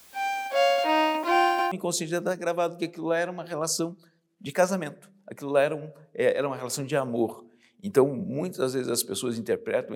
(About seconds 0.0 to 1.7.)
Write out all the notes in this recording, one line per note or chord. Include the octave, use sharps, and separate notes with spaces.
G5
C#5 F5
D#4
F4 G5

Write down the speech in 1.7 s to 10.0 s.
inconsciente está gravado que aquilo lá era uma relação de casamento, aquilo lá era, um, é, era uma relação de amor. Então, muitas vezes as pessoas interpretam